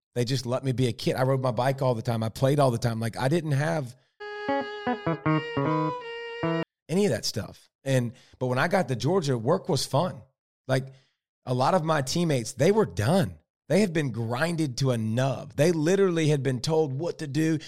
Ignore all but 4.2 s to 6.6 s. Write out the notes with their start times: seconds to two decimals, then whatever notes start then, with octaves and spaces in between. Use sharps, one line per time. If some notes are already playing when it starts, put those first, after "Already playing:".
Already playing: G#4
4.48 C#4
4.87 B3
5.07 E3
5.26 D#3 A#4
5.57 C#3
5.65 D#3 B4
6.04 A#4
6.43 E3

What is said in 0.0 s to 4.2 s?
They just let me be a kid. I rode my bike all the time. I played all the time. Like I didn't have